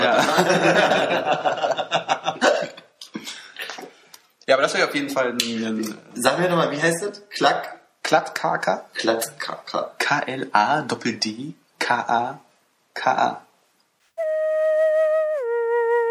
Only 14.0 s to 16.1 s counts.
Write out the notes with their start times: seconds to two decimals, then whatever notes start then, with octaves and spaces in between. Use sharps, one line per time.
14.18 E5
14.23 D#5
15.43 A#4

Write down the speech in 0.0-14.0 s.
Ja. ja, aber das wäre auf jeden Fall ein, Sag mir nochmal, wie heißt das? Klack, Klattkaka. Klack, K,